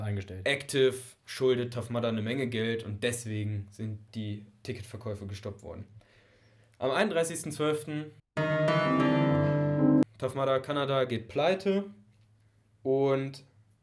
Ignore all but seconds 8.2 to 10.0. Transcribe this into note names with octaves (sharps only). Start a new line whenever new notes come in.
D3 D#3
E3
G3 C4 E4
D3
G2
D#3 G#3 C4 D#4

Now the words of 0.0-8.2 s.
eingestellt. Active schuldet Mudder eine Menge Geld und deswegen sind die Ticketverkäufe gestoppt worden. Am 31.12.